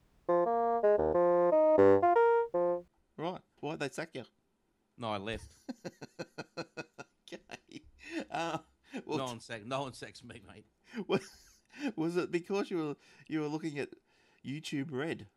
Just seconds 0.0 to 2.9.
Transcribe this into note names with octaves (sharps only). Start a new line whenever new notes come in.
F3
A#3
G#3
D#2
F3
D#4
G2
F4
A#4
F3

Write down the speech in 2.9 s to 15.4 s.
right, right. Why'd they sack you? No, I left. Okay. Uh, well, no one sacked. No one sacks me, mate. Was, was it because you were you were looking at YouTube Red?